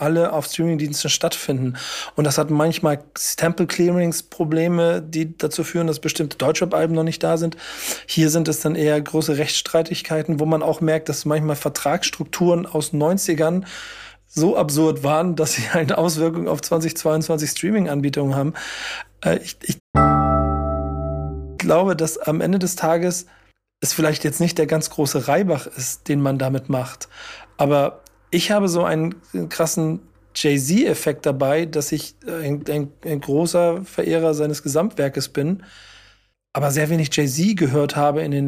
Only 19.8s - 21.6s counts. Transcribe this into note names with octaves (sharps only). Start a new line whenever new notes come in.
D2 D3 C#4 G4 E5